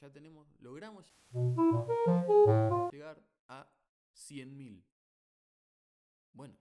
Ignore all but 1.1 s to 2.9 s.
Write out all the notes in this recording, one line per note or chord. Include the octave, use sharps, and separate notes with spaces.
B2
E4
A#2
A#4
F3
G#4
A2
F4